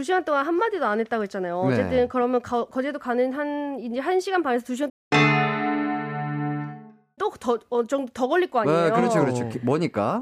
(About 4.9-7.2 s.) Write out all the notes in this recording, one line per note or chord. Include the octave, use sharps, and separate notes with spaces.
D3 A3 G#4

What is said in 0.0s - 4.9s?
시간 동안 한 마디도 안 했다고 했잖아요. 네. 어쨌든 그러면 거, 거제도 가는 한, 이제 한 시간 반에서 두 시간